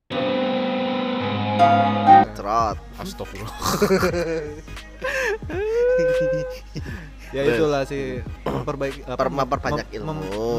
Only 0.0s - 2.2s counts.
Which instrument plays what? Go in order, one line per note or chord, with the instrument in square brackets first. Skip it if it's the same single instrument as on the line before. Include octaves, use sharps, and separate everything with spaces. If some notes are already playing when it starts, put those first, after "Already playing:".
[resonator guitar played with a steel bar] G2 [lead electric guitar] B3 C4
[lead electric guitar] G#2
[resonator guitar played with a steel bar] B3 C#4 F5
[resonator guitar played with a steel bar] F#3 D#4 [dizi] G5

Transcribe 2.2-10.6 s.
cerot. Astagfirullah. Ya itulah sih. Memperbaiki apa, Per- memperbanyak mem- mem- ilmu.